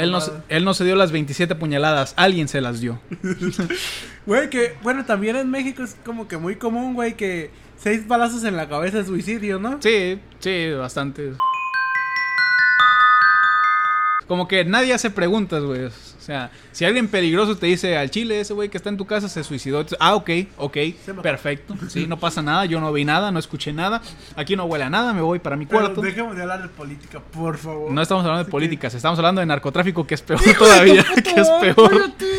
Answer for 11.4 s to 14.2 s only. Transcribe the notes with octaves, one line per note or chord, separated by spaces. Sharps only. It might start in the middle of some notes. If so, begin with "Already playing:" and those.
Already playing: C6
D#7
G6
B6
B6
F#6
A6
D#6
A6
G6
D#6
C7
D#6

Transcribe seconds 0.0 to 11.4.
Él no, él no se dio las 27 puñaladas, alguien se las dio. Güey, que, bueno, también en México es como que muy común, güey, que seis balazos en la cabeza es suicidio, ¿no? Sí, sí, bastante.